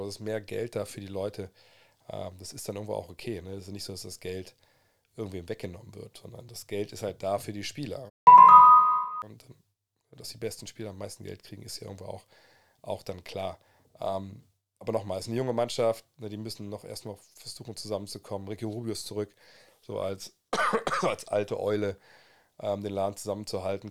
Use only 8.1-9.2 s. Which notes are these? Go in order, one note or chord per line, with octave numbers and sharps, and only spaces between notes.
B5
C6
D#6